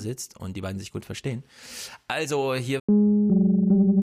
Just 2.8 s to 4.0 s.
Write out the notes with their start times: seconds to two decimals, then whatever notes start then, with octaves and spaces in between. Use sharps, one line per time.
2.89 G#3
3.30 F#3
3.70 G3